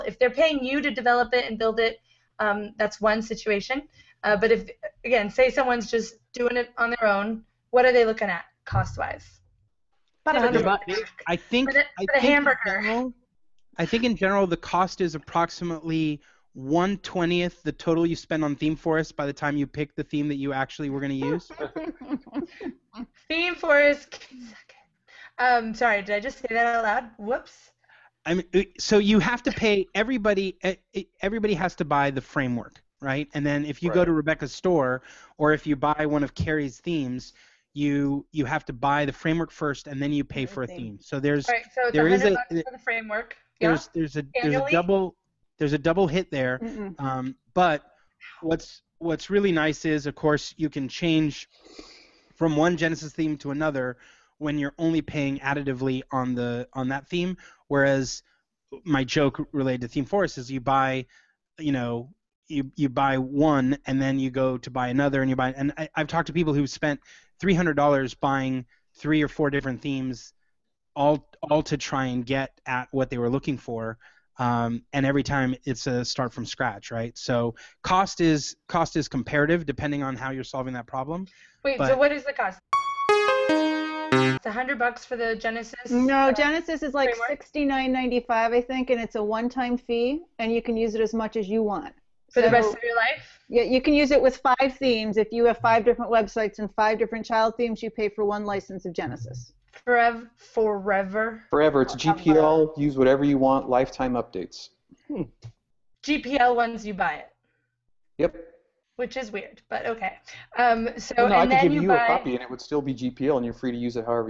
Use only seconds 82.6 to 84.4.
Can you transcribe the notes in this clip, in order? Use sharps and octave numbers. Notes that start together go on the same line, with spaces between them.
C#6
G#4
C5
D#4
C3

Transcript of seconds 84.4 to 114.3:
It's a hundred bucks for the Genesis. No, uh, Genesis is like sixty nine ninety five, I think, and it's a one time fee, and you can use it as much as you want. for the rest of your life. Yeah, you can use it with five themes. If you have five different websites and five different child themes, you pay for one license of Genesis. Forever. Forever. Forever, it's GPL. Use whatever you want. Lifetime updates. GPL ones you buy it, Yep. which is weird, but okay. Um, so Well, no, I and could then give you you buy. a copy, and it would still be GPL, and you're free to use it however